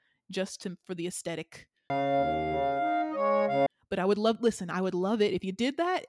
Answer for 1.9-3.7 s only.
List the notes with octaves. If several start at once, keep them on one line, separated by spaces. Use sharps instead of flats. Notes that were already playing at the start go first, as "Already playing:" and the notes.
Already playing: C#3 F5
D#2
C#3
D#4
D#5
G#3 C#5
C#3 F5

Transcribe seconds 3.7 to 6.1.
But I would love. Listen, I would love it if you did that.